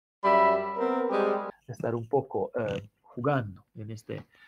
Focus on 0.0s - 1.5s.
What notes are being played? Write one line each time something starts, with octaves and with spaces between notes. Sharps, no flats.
F#2 G3 E5 B5
B3 C4 A#4
G3 G#3 C4 G4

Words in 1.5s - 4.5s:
estar un poco eh, jugando en este,